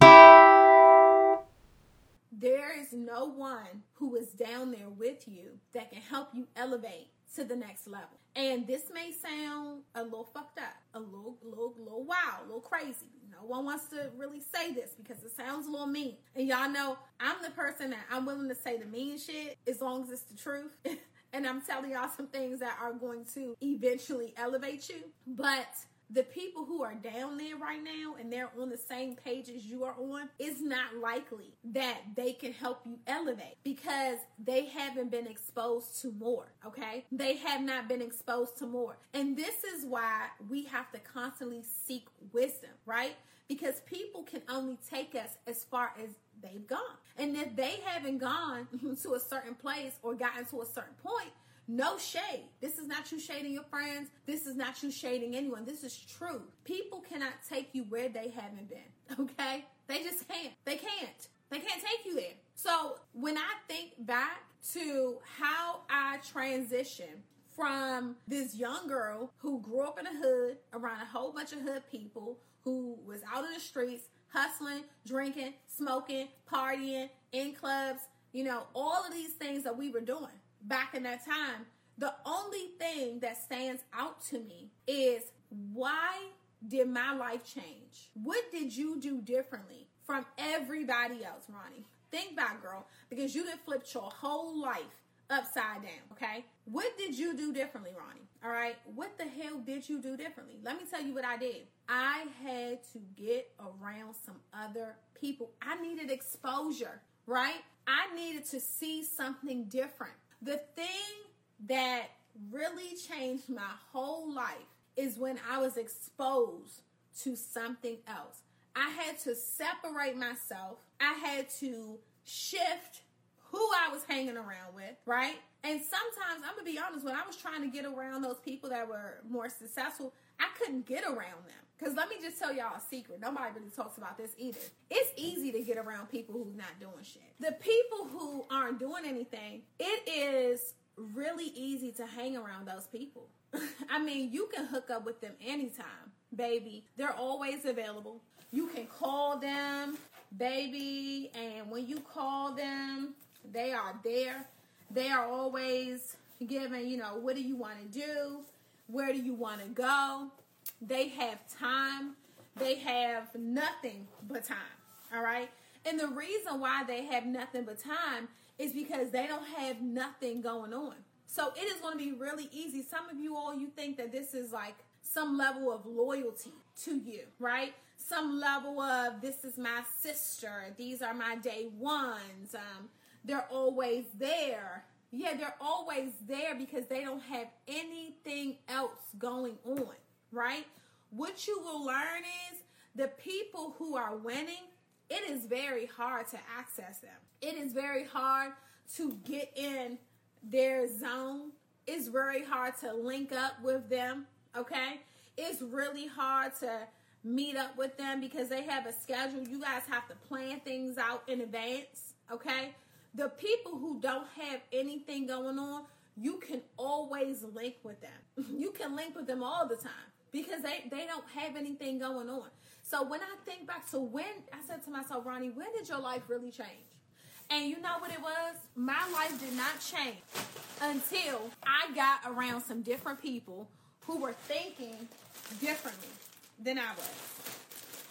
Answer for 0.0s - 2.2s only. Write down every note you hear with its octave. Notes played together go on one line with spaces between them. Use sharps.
E4 G4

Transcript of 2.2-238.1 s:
There is no one who is down there with you that can help you elevate to the next level. And this may sound a little fucked up, a little, little, little wild, a little crazy. No one wants to really say this because it sounds a little mean. And y'all know I'm the person that I'm willing to say the mean shit as long as it's the truth. and I'm telling y'all some things that are going to eventually elevate you. But the people who are down there right now and they're on the same page as you are on, it's not likely that they can help you elevate because they haven't been exposed to more, okay? They have not been exposed to more. And this is why we have to constantly seek wisdom, right? Because people can only take us as far as they've gone. And if they haven't gone to a certain place or gotten to a certain point, no shade. This is not you shading your friends. This is not you shading anyone. This is true. People cannot take you where they haven't been. Okay? They just can't. They can't. They can't take you there. So when I think back to how I transitioned from this young girl who grew up in a hood around a whole bunch of hood people who was out in the streets hustling, drinking, smoking, partying, in clubs, you know, all of these things that we were doing back in that time, the only thing that stands out to me is why did my life change? What did you do differently from everybody else, Ronne? Think back, girl, because you done flipped your whole life upside down, okay? What did you do differently, Ronne? All right? What the hell did you do differently? Let me tell you what I did. I had to get around some other people. I needed exposure, right? I needed to see something different. The thing that really changed my whole life is when I was exposed to something else. I had to separate myself. I had to shift who I was hanging around with, right? And sometimes, I'm gonna be honest, when I was trying to get around those people that were more successful, I couldn't get around them. Because let me just tell y'all a secret. Nobody really talks about this either. It's easy to get around people who's not doing shit. The people who aren't doing anything, it is really easy to hang around those people. I mean, you can hook up with them anytime, baby. They're always available. You can call them, baby, and when you call them, they are there. They are always giving, you know, what do you want to do? Where do you want to go? They have time. They have nothing but time. All right. And the reason why they have nothing but time is because they don't have nothing going on. So it is going to be really easy. Some of you all, you think that this is like some level of loyalty to you, right? Some level of this is my sister. These are my day ones. Um, they're always there. Yeah, they're always there because they don't have anything else going on, right? What you will learn is the people who are winning, it is very hard to access them. It is very hard to get in their zone. It's very hard to link up with them, okay? It's really hard to meet up with them because they have a schedule. You guys have to plan things out in advance, okay? The people who don't have anything going on, you can always link with them. You can link with them all the time because they, they don't have anything going on. So when I think back to when I said to myself, Ronne, when did your life really change? And you know what it was? My life did not change until I got around some different people who were thinking differently than I was.